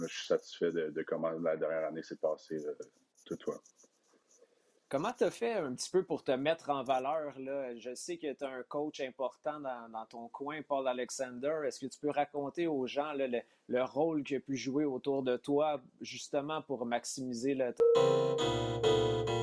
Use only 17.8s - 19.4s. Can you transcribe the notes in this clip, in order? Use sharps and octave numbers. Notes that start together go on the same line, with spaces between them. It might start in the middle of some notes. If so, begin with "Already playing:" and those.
Already playing: A#4 B4
E2 C#3 E3 G3 C4
C2 A#2 G3 B3 D#4
C2 A#2 G3 B3 D#4 A4
A#2 G3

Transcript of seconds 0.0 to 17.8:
je suis satisfait de, comment la dernière année s'est passée, tout toi. Comment tu as fait un petit peu pour te mettre en valeur? Là? Je sais que tu as un coach important dans, ton coin, Paul Alexander. Est-ce que tu peux raconter aux gens le, rôle qu'il a pu jouer autour de toi, justement pour maximiser